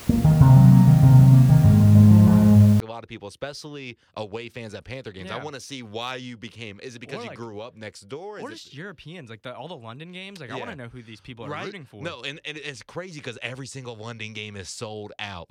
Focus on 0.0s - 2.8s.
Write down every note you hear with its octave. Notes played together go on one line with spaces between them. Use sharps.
A#3
D#3
C3
F#3
A#3
D#3
C3
F#3
A#3
D#3
G#2
G#3
G#2
F3
G#2
G#3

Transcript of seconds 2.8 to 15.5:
a lot of people, especially away fans at Panther games. I want to see why you became. Is it because you grew up next door? Is Or it- just Europeans, like the, all the London games. Like, I want to know who these people are right? rooting for. No, and, and it's crazy because every single London game is sold out.